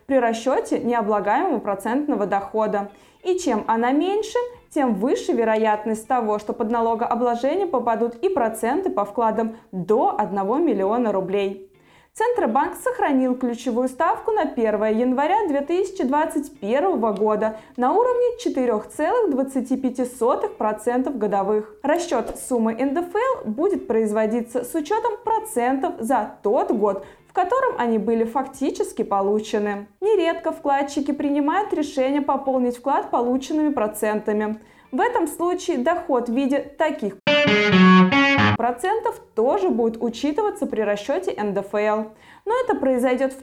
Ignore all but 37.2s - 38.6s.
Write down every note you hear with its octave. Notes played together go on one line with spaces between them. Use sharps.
D4
G#3
F#3
C#4
G#2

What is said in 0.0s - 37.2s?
при расчете необлагаемого процентного дохода. И чем она меньше, тем выше вероятность того, что под налогообложение попадут и проценты по вкладам до 1 миллиона рублей. Центробанк сохранил ключевую ставку на 1 января 2021 года на уровне 4,25% годовых. Расчет суммы НДФЛ будет производиться с учетом процентов за тот год, в котором они были фактически получены. Нередко вкладчики принимают решение пополнить вклад полученными процентами. В этом случае доход в виде таких